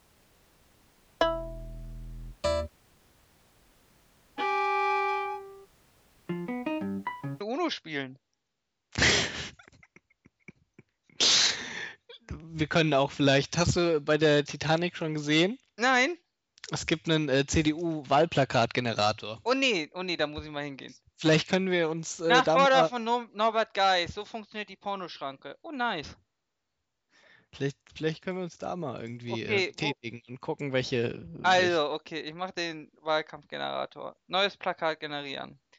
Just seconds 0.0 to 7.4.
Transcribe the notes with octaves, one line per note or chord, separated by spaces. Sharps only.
E1 E4
D#2 E4 D5
G4 G#5
F3
B3
D#4
G2
B5
C#3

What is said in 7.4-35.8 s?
Uno spielen. wir können auch vielleicht. Hast du bei der Titanic schon gesehen? Nein? Es gibt einen äh, CDU-Wahlplakatgenerator. Oh nee, oh nee, da muss ich mal hingehen. Vielleicht können wir uns äh, mal, von Nor Norbert Geis. So funktioniert die Pornoschranke. Oh nice. vielleicht, vielleicht können wir uns da mal irgendwie Okay, äh, betätigen und gucken, welche. Also, okay, ich mache den Wahlkampfgenerator. Neues Plakat generieren.